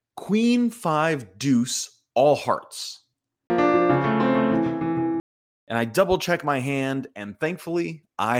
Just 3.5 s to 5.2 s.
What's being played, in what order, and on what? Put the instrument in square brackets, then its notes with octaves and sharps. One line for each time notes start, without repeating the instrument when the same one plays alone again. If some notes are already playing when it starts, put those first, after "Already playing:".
Already playing: [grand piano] F3 A#3
D4
F3
C#3
A3
C4
A3
E3
E3
E3
E3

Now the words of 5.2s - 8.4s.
And I double check my hand, and thankfully, I